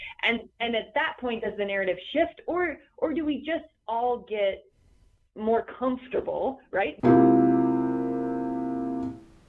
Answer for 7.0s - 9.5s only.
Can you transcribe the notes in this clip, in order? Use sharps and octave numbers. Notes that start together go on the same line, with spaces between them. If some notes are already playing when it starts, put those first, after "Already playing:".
C3 G#3 A#3 E4 F4 G4